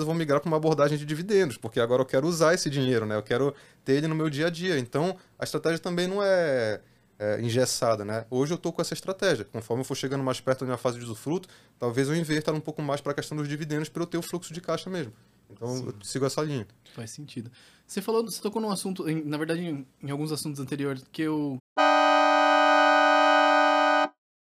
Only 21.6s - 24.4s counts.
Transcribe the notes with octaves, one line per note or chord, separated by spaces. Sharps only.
D4 D#5 F#5 G5 B5 F#6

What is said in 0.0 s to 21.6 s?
vou migrar para uma abordagem de dividendos, porque agora eu quero usar esse dinheiro, né? Eu quero ter ele no meu dia a dia. Então, a estratégia também não é, é engessada, né? Hoje eu estou com essa estratégia. Conforme eu for chegando mais perto da minha fase de usufruto, talvez eu inverta um pouco mais para a questão dos dividendos para eu ter o fluxo de caixa mesmo. Então, Sim. eu sigo essa linha. Faz sentido. Você falou, você tocou num assunto, na verdade, em, em alguns assuntos anteriores, que eu,